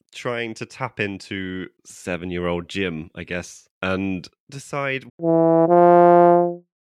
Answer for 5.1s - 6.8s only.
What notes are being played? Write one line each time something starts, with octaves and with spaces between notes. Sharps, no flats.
E3
F3